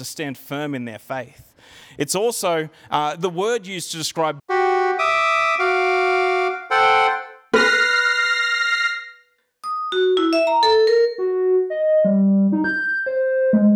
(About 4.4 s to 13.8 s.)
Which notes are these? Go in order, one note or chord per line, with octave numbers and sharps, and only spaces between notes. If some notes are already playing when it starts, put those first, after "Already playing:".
F#4 G4
E5 D6 D#6
F#4 F5 D6
A4 C5 F#5 G5
B4 F6 A#6 C7
D#6
F#4
E4
E5
A#5
A4
A#4
F#4
D#5
G3
D#4
G6
C5
G#3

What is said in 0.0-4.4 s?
to stand firm in their faith. It's also uh, the word used to describe